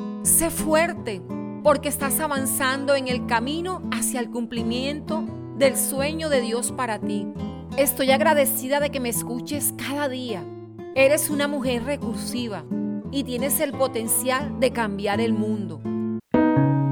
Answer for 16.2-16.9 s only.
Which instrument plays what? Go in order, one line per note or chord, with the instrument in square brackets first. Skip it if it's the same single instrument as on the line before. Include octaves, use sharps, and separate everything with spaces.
[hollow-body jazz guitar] B3 [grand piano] D#4
[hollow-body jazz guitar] C#3